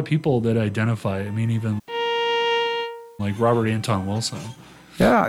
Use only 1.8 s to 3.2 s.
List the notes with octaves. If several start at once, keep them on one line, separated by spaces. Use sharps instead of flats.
A#4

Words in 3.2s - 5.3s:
like Robert Anton Wilson, Yeah,